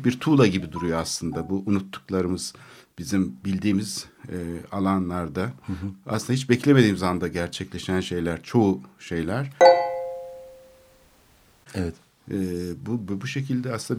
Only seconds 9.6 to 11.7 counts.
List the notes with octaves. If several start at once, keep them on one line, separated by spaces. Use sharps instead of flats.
C5 F5 G#5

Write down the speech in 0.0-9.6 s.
bir tuğla gibi duruyor aslında. Bu unuttuklarımız bizim bildiğimiz e, alanlarda aslında hiç beklemediğimiz anda gerçekleşen şeyler, çoğu şeyler.